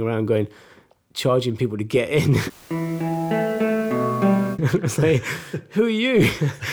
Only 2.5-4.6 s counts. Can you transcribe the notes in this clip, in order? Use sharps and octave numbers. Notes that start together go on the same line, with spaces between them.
E3
E3
A3
A3
B2
G3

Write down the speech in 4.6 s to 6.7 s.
I was like, "Who are you?"